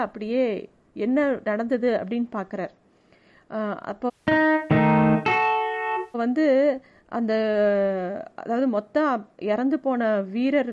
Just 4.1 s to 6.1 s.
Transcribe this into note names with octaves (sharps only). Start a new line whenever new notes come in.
D#4
D#3 A3 D#4
F#4 A4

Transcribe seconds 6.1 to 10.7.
வந்து அந்த அதாவது மொத்தம் இறந்து போன வீரர்